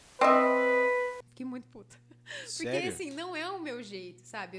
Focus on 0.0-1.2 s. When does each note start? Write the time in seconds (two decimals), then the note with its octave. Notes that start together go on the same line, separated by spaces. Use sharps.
0.21 C4 B4 D#5 E5